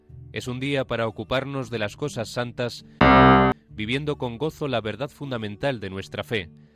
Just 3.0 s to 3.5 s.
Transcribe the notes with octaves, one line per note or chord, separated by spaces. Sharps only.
C2